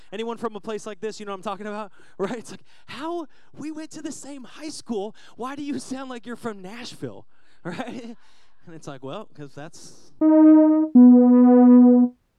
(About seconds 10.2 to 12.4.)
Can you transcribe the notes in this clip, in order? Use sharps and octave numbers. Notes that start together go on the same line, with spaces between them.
D#4
B3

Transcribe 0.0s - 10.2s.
Anyone from a place like this, you know what I'm talking about? Right? It's like, how we went to the same high school. Why do you sound like you're from Nashville? Right? And it's like, well, because that's